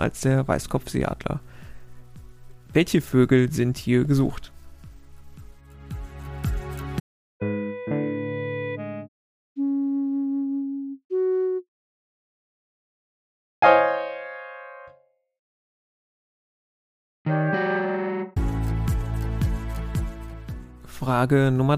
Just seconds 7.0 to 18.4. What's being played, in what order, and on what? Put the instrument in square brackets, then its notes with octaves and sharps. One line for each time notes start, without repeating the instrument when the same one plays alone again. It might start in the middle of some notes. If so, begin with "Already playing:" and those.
[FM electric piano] G#2 [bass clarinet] B4
[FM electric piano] A2 D3
[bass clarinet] G#3
[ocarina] C#4
F#4
[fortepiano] C5 C#5 D#5 F5 G#5
[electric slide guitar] D#3 [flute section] G4 C#5 D5
[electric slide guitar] G3 F#4